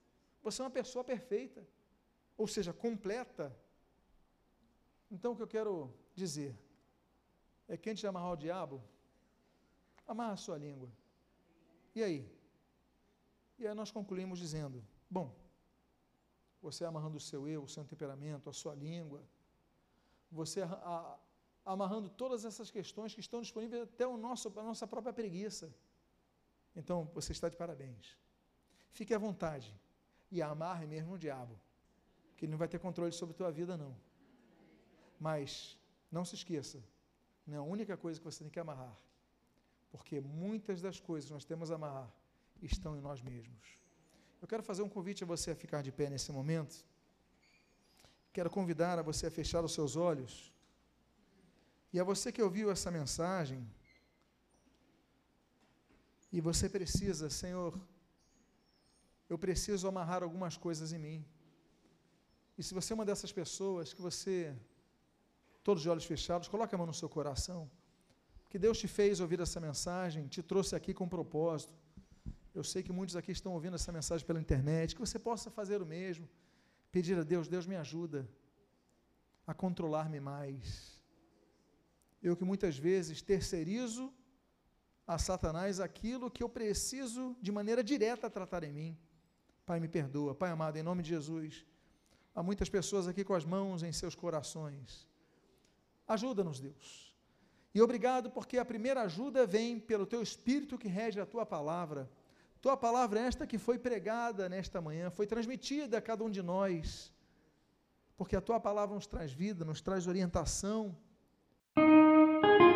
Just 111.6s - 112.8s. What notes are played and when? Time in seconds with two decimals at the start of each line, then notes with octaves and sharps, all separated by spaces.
111.77 D#4
112.44 G#4
112.60 F4